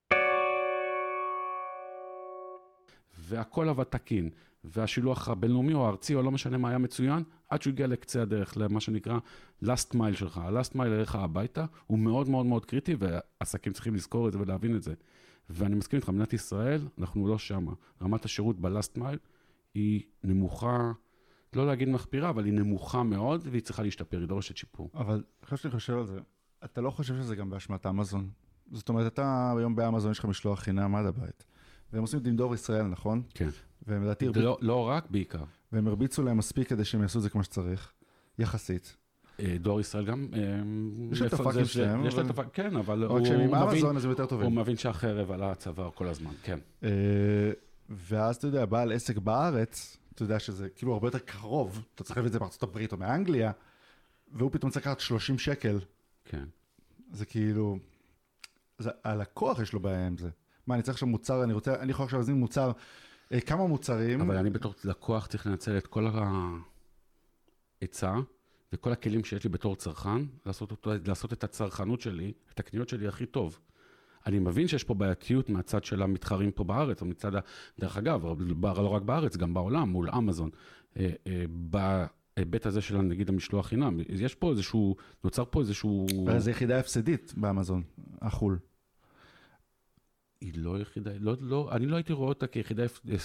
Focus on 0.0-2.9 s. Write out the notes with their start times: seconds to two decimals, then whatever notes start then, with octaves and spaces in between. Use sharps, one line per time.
0.11 F#4 C#5 D5